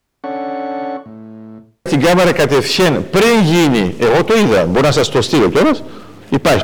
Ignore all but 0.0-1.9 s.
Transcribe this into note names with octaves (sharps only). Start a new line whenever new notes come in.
C#4 D4 A4 F#5 C#6
A2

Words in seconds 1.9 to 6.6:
την κάμερα κατευθείαν πριν γίνει, εγώ το είδα, μπορώ να σας το στείλω κιόλας, υπάρχει,